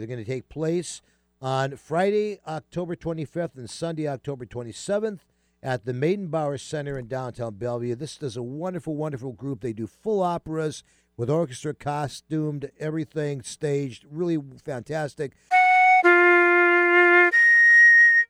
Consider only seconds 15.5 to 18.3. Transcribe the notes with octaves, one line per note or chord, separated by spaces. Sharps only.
F#5
F4
A#6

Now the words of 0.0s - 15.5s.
They're going to take place on Friday, October 25th and Sunday, October 27th at the Meydenbauer Center in downtown Bellevue. This is a wonderful, wonderful group. They do full operas with orchestra costumed, everything staged, really fantastic.